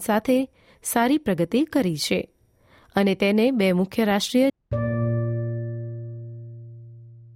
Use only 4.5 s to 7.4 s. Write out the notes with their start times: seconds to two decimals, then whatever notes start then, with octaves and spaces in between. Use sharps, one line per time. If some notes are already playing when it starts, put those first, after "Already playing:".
4.72 A#2 D5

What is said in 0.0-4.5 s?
સાથે સારી પ્રગતિ કરી છે. અને તેને બે મુખ્ય રાષ્ટ્રીય